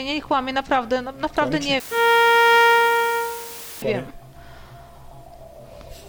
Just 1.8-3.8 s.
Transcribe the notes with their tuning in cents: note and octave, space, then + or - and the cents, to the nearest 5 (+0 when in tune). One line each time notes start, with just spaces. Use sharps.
A#4 +0